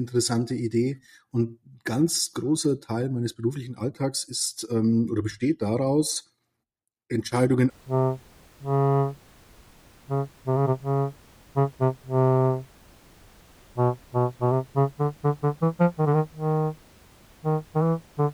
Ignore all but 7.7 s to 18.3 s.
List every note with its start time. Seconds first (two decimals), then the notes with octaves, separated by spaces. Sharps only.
7.88 C3
8.63 C#3
10.10 C#3
10.47 C3
10.57 C#3
10.67 C3
10.82 C#3
11.56 C#3
11.80 C3
12.06 C3
13.77 B2
14.14 B2
14.41 B2
14.51 C3
14.76 C#3
14.99 D3
15.24 D3
15.43 D3
15.62 E3
15.80 F3
15.99 D#3
16.06 D3
16.14 D#3
16.35 D#3
17.45 D#3
17.75 D#3
17.82 E3
18.18 D3